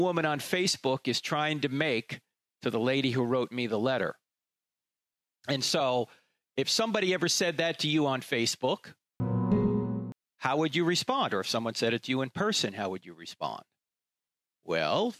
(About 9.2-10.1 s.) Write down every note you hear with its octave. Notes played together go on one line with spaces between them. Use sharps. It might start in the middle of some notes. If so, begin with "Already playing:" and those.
Already playing: A#2 F#3 B3
G#3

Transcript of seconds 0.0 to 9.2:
woman on Facebook is trying to make to the lady who wrote me the letter. And so if somebody ever said that to you on Facebook,